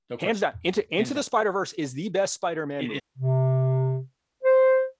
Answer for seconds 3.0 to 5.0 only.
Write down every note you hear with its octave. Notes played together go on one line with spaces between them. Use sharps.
C3
C5